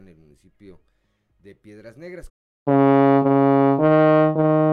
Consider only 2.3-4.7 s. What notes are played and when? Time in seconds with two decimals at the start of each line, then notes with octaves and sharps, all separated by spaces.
2.68 C#3
3.24 C#3
3.79 D#3
4.36 D#3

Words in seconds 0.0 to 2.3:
en el municipio de Piedras Negras.